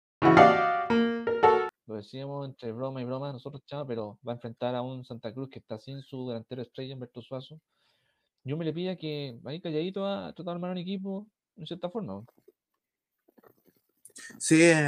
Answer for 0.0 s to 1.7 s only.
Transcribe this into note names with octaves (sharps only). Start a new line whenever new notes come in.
C#3 E3 E4 F#4
F#4 G4 D5 D#5 F5 F#5
A#3
A#4
F#4 A4 A#4